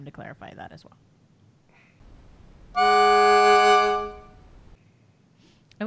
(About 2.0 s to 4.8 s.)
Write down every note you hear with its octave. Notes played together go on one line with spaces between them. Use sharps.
G#3 F#5 D6